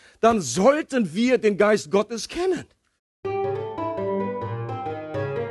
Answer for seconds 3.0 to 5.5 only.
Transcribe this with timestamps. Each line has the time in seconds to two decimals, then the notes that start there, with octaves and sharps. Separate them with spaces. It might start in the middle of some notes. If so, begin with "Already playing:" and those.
3.25 G4
3.44 C#3
3.55 A3
3.78 E4
3.97 G3
4.20 B3
4.41 A#2
4.69 C4
4.86 D#3
5.14 C#3
5.36 A#3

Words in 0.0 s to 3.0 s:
dann sollten wir den Geist Gottes kennen.